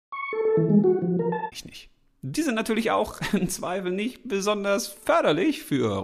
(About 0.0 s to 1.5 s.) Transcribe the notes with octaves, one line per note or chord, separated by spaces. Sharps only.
C#6
A4
A4
E3
G#3
F#4
F3
A#4
A5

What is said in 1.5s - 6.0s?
ich nicht. Die sind natürlich auch im Zweifel nicht besonders förderlich für